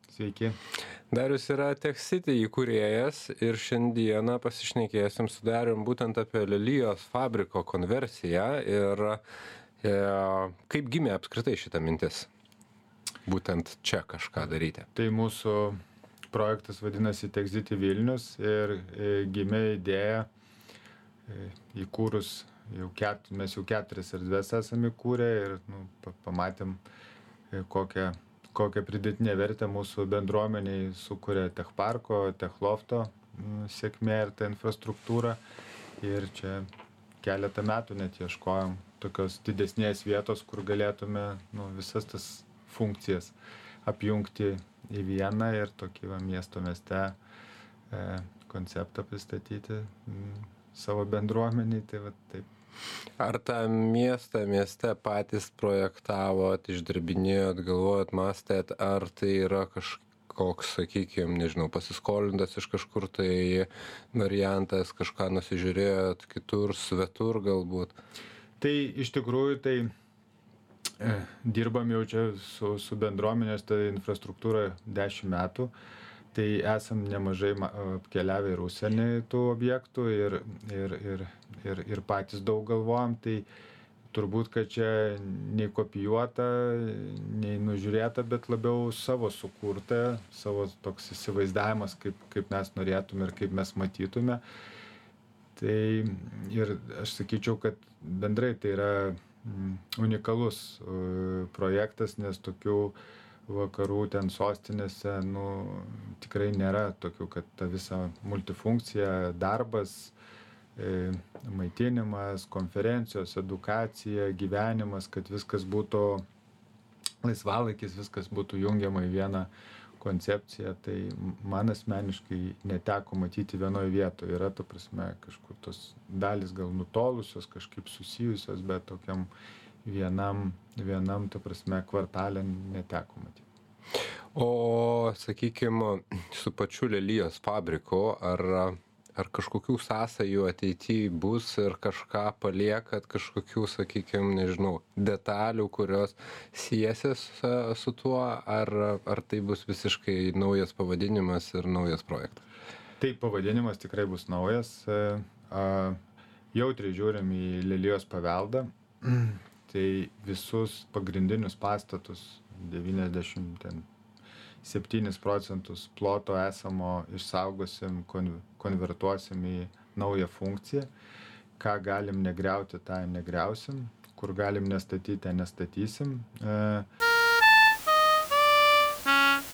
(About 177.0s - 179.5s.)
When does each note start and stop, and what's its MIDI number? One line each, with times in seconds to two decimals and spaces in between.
177.01 177.39 70
177.41 177.71 81
177.87 178.20 75
178.31 178.93 74
179.06 179.35 61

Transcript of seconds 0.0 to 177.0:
Sveiki. Darius yra TechCity įkūrėjas ir šiandieną pasišnekėsim su Darium būtent apie Lelyjos fabriko konversiją ir e, kaip gimė apskritai šita mintis būtent čia kažką daryti. Tai mūsų projektas vadinasi Texity Vilnius ir e, gimė idėja e, įkūrus, jau ket, mes jau keturias erdvės esame įkūrę ir nu, pamatėm, e, kokią, kokią pridėtinę vertę mūsų bendruomeniai sukuria Tech Parko, Tech Lofto sėkmė ir ta infrastruktūra. Ir čia keletą metų net ieškojom tokios didesnės vietos, kur galėtume nu, visas tas funkcijas apjungti į vieną ir tokį va, miesto mieste e, konceptą pristatyti m, savo bendruomeniai. Tai va, taip. Ar tą miestą mieste patys projektavot, išdirbinėjot, galvojot, mąstėt, ar tai yra kažkoks, sakykime, nežinau, pasiskolintas iš kažkur tai variantas, kažką nusižiūrėjot, kitur, svetur galbūt? Tai iš tikrųjų tai dirbam jau čia su, su bendruomenės ta infrastruktūra 10 metų, tai esam nemažai apkeliavę ir užsienį tų objektų ir, ir, ir, ir, ir patys daug galvojam, tai turbūt, kad čia nei kopijuota, nei nužiūrėta, bet labiau savo sukurta, savo toks įsivaizdavimas, kaip, kaip mes norėtume ir kaip mes matytume. Tai ir aš sakyčiau, kad bendrai tai yra unikalus e, projektas, nes tokių vakarų ten sostinėse, nu, tikrai nėra tokių, kad ta visa multifunkcija, darbas, e, maitinimas, konferencijos, edukacija, gyvenimas, kad viskas būtų laisvalaikis, viskas būtų jungiama į vieną koncepcija tai man asmeniškai neteko matyti vienoj vietoj yra ta prasme kažkur tos dalys gal nutolusios kažkaip susijusios bet tokiam vienam vienam ta prasme kvartale neteko matyt o sakykim su pačiu lelijos fabriku ar ar kažkokių sąsajų ateity bus ir kažką paliekat kažkokių sakykim nežinau detalių kurios siesis su tuo ar ar tai bus visiškai naujas pavadinimas ir naujas projektas? Tai pavadinimas tikrai bus naujas e, jautriai žiūrim į lelijos paveldą. Tai visus pagrindinius pastatus 90 ten septynis procentus ploto esamo išsaugosim kon konvertuosim į naują funkciją. Ką galim negriauti tą negriausim. Kur galim nestatyti nestatysim. E,